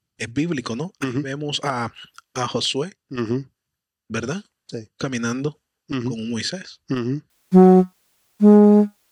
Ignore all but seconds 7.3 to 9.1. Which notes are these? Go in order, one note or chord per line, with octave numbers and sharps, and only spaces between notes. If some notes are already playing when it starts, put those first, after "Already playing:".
F#3
G#3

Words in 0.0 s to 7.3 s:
es bíblico, ¿no? Vemos a, a Josué, ¿verdad? Sí. Caminando con Moisés